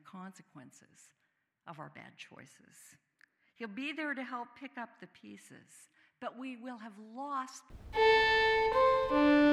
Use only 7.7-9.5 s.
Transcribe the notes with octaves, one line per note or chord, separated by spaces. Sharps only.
A4
C5
D4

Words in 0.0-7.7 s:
consequences of our bad choices. He'll be there to help pick up the pieces, but we will have lost